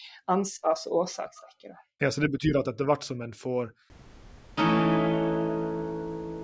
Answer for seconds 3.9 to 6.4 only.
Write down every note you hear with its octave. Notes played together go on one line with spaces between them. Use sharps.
E3 A3 C#4 D#4